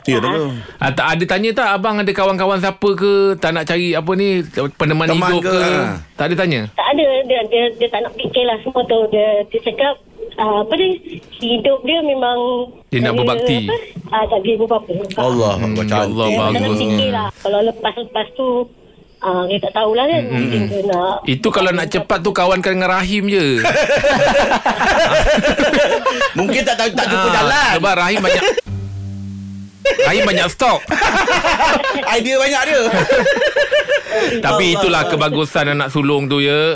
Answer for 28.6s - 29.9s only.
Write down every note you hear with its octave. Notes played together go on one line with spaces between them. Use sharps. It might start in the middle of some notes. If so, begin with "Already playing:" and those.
G2 G3